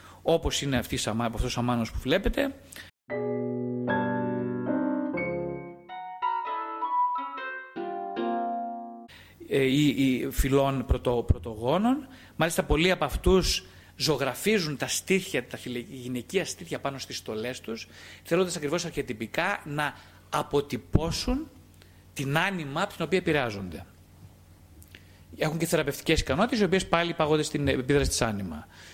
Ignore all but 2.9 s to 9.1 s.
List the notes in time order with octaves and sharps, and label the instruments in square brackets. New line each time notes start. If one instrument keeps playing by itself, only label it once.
[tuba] B2 [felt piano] G#4 D5 B6
[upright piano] G2 A5 G#6 [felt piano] D4 F#4
[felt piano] C4 D4 D#4
[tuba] C#2 [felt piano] F3 [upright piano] C5 C#7
[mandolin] F#5 A#5
F#4 A#5 B5 F6
D4 E4 A4 D#5
B5 C#6
C#4 E6
F#4 C5
[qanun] G3 D4 F4
A#3 C4 F4 A#5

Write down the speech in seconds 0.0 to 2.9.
όπως είναι αυτή, αυτός ο αμάνος που βλέπετε ε,